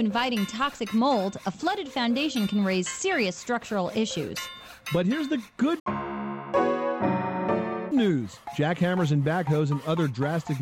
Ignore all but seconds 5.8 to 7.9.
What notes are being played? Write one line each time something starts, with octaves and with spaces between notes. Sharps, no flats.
C#2 C6
E3 B3 F#4 G#4 B4 C#5
G#2 C3 F#3 D4
F3 F#3 A3 D5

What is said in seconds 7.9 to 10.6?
news jackhammers and backhoes and other drastic